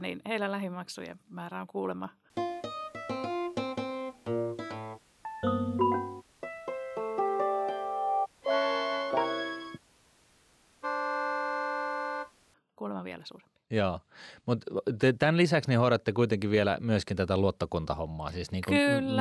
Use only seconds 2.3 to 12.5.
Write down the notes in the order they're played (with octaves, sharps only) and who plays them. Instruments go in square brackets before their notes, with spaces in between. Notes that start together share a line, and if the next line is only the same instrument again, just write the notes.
[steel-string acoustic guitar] F4
D#5
E5
C4
F4
C4
C4
A#2
E4
A2
[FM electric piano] A5
[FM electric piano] G2 A#3 B3 [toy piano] C5 D#6
[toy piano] F#4 B5
C#4 F#5
[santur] E5
C5
A3
G4
D5
G5
[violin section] C#4 A#4 A5 [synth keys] C#5 E5 F#6 [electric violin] C6 C#6
[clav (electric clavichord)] C3 A#4 [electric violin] E4 [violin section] C#6 G#6
[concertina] D4 C5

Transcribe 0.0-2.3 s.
niin heillä lähimaksujen määrä on kuulemma,